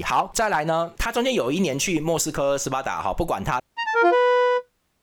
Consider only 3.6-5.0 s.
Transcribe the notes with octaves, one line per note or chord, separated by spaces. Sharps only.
A#5
A5
A#4
F4
B4